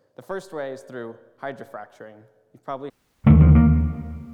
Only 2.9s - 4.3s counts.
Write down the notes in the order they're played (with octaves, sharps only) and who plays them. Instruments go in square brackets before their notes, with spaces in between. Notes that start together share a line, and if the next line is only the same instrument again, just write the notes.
[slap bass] D#2 D3 A3
F3
A#3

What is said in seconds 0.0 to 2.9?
The first way is through hydrofracturing. You've probably